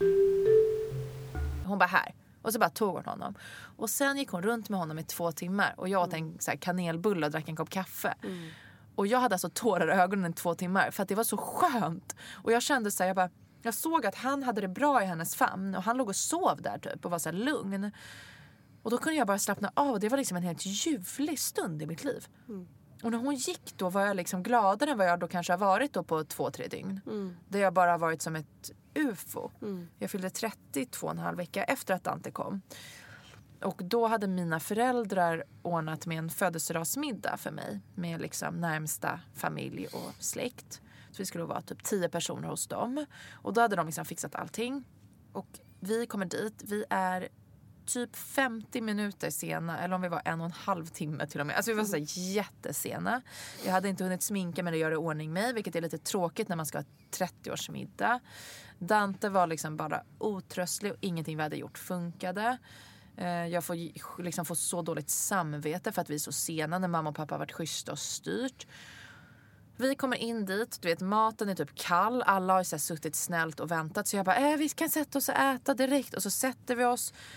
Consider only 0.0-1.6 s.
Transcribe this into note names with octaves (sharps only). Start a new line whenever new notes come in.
F3 G4
C3 A4
C3
D2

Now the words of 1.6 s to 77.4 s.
Hon bara, här. Och så bara tog hon honom. Och sen gick hon runt med honom i två timmar och jag åt en så här, kanelbulle och drack en kopp kaffe. Och jag hade alltså tårar i ögonen i två timmar för att det var så skönt. Och jag kände så här, jag bara, jag såg att han hade det bra i hennes famn och han låg och sov där typ och var så här lugn. Och då kunde jag bara slappna av och det var liksom en helt ljuvlig stund i mitt liv. Och när hon gick då var jag liksom gladare än vad jag då kanske har varit då på två, tre dygn. Där jag bara har varit som ett ufo. Jag fyllde 30 två och en halv vecka efter att Dante kom. Och då hade mina föräldrar ordnat med en födelsedagsmiddag för mig med liksom närmsta familj och släkt. Vi skulle vara typ tio personer hos dem. Och då hade de liksom fixat allting. Och vi kommer dit, vi är typ 50 minuter sena, eller om vi var en och en halv timme till och med. Alltså vi var så jättesena. Jag hade inte hunnit sminka mig eller göra i ordning mig, vilket är lite tråkigt när man ska ha 30-årsmiddag. Dante var liksom bara otröstlig och ingenting vi hade gjort funkade. Eh, jag får liksom få så dåligt samvete för att vi är så sena när mamma och pappa har varit schyssta och styrt. Vi kommer in dit, du vet maten är typ kall, alla har så suttit snällt och väntat. Så jag bara, äh, vi kan sätta oss och äta direkt. Och så sätter vi oss